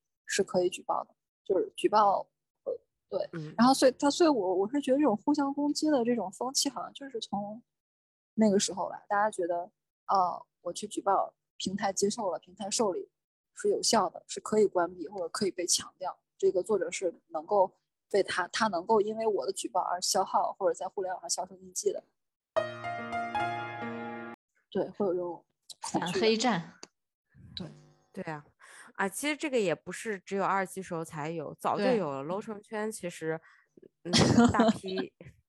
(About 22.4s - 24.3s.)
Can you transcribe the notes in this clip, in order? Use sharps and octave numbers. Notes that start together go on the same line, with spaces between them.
A#2 D#5
F5
A#3
F5
G#5
A#2 F5
A#3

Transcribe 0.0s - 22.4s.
是可以举报的，就是举报对，嗯，然后所以他所以我我是觉得这种互相攻击的这种风气好像就是从那个时候来，大家觉得哦我去举报，平台接受了，平台受理是有效的，是可以关闭或者可以被强调，这个作者是能够。被他他能够因为我的举报而消耗或者在互联网上销声匿迹的，